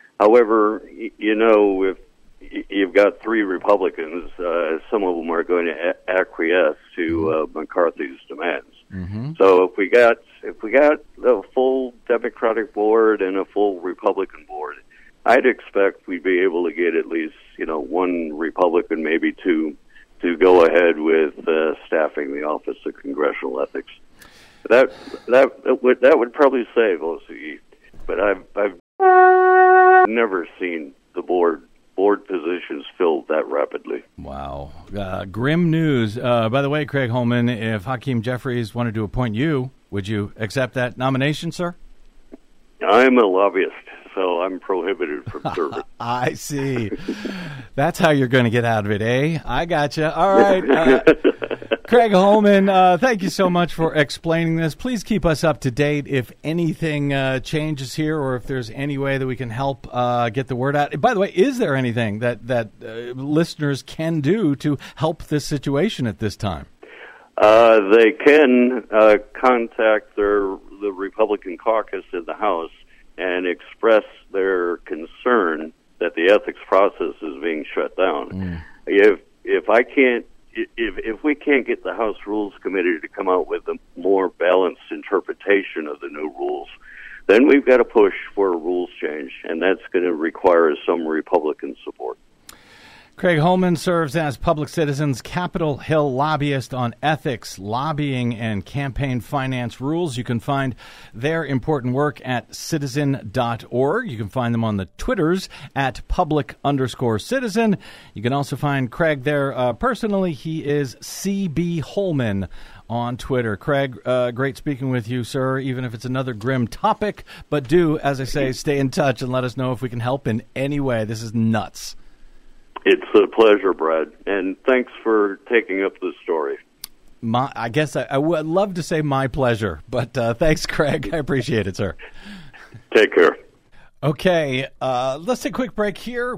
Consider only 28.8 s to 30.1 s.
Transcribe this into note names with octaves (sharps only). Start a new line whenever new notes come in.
F#4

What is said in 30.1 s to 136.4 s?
never seen the board board positions filled that rapidly. Wow. Uh, grim news. Uh, by the way, Craig Holman, if Hakeem Jeffries wanted to appoint you, would you accept that nomination, sir? I'm a lobbyist, so I'm prohibited from serving. I see. That's how you're going to get out of it, eh? I gotcha. All right. Uh, Craig Holman, uh, thank you so much for explaining this. Please keep us up to date if anything uh, changes here or if there's any way that we can help uh, get the word out. By the way, is there anything that, that uh, listeners can do to help this situation at this time? Uh, they can uh, contact their the Republican caucus in the House and express their concern that the ethics process is being shut down. If if I can't if if we can't get the House Rules Committee to come out with a more balanced interpretation of the new rules, then we've got to push for a rules change, and that's going to require some Republican support. Craig Holman serves as Public Citizen's Capitol Hill lobbyist on ethics, lobbying, and campaign finance rules. You can find their important work at citizen.org. You can find them on the Twitters at public underscore citizen. You can also find Craig there uh, personally. He is CB Holman on Twitter. Craig, uh, great speaking with you, sir, even if it's another grim topic. But do, as I say, stay in touch and let us know if we can help in any way. This is nuts. It's a pleasure, Brad, and thanks for taking up this story. My, I guess I, I would love to say my pleasure, but uh, thanks, Craig. I appreciate it, sir. Take care. Okay, uh, let's take a quick break here.